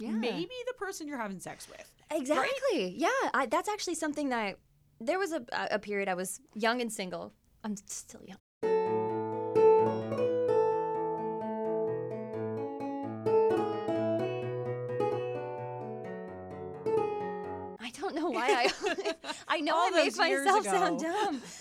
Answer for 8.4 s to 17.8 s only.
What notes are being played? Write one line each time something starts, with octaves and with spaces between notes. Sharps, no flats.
F#3 A4
A2
A2
B3
F#3 A4
A2
C#5
A2
C#5
B4
A2
E2 A4
E2
E2
A3
A3
E2
B2
A3
A2
C#4
C#4
A2
G#3 A4
A2 F#4
G#4
G#3
E4
A2
B2 F#4
B2
B2
B2
G#4
B2 F#4
D4
B2
A3
F#3
F#2
D3
F#2
A4
F#3 G#4
F#3
F#2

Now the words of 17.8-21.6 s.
I don't know why I I know I make myself sound dumb.